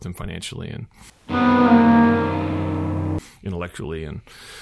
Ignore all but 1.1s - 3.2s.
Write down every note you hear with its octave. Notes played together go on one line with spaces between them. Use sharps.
F#2 D#3 G3 B3 C4
B3
A#3